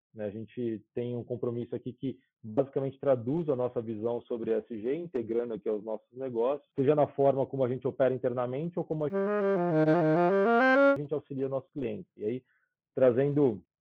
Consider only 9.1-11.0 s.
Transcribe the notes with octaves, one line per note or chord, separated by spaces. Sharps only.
G3
G#3
G3
F3
D#3
D#3
F3
D#3
F3
G3
A#3
C4
C#4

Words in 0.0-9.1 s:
Né? A gente tem um compromisso aqui que basicamente traduz a nossa visão sobre ESG, integrando aqui aos nossos negócios, seja na forma como a gente opera internamente ou como a